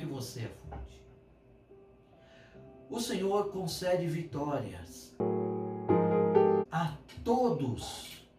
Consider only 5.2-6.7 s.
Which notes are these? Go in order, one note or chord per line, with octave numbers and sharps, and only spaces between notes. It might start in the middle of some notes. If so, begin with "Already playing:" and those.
Already playing: A2 F#3 G#4 A#4
G#2 F3 G#3 G#4 A#4
G#4 A#4
G4 A4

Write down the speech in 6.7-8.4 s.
a todos